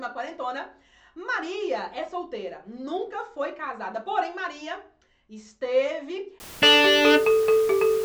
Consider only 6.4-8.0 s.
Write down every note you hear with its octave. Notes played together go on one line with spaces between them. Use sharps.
D4 A4
G4
A4
A4
A4
G4
A4